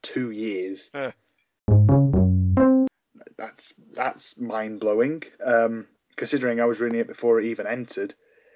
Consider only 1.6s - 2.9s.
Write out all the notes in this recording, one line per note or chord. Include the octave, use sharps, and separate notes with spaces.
G#2
C#3
F#2
C4